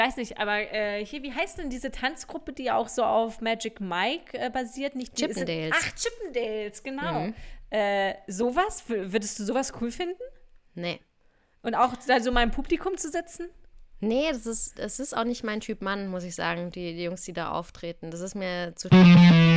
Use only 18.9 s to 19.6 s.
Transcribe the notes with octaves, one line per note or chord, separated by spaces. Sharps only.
F#3
F3
F3
E3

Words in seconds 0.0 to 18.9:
weiß nicht, aber äh, hier, wie heißt denn diese Tanzgruppe, die auch so auf Magic Mike äh, basiert? Nicht die, Chippendales. Ach, Chippendales, genau. Mhm. Äh, sowas, würdest du sowas cool finden? Nee. Und auch da so mal im Publikum zu sitzen? Nee, das ist, das ist auch nicht mein Typ Mann, muss ich sagen, die, die Jungs, die da auftreten. Das ist mir zu